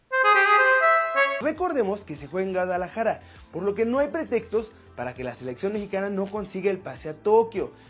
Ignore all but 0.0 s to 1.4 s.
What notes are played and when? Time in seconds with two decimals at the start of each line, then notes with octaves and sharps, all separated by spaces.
0.12 C5
0.24 G#4
0.35 G4
0.47 G#4
0.58 C5
0.82 E5
1.16 C#5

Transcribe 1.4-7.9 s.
Recordemos que se juega en Guadalajara, por lo que no hay pretextos para que la selección mexicana no consiga el pase a Tokio.